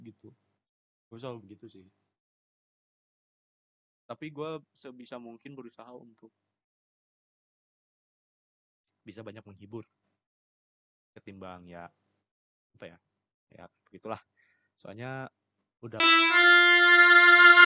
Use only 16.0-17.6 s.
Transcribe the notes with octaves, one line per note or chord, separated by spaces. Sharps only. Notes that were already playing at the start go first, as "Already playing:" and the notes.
Already playing: E4
F4